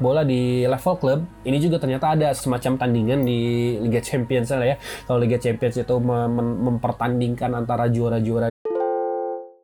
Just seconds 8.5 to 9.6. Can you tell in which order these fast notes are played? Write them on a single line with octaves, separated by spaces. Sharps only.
A4 F4 C5 G5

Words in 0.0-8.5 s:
bola di level klub ini juga ternyata ada semacam tandingan di Liga Champions lah ya. Kalau Liga Champions itu mem mempertandingkan antara juara-juara